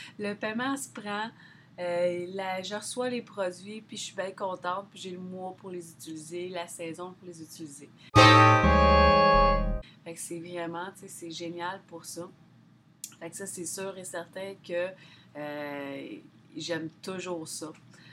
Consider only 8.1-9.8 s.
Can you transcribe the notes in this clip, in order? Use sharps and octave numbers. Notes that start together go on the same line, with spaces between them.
A2 D#4 G4 A4 C5 C#5 D#6
D2 E3 G3 G#3 G#4 C#5
D#1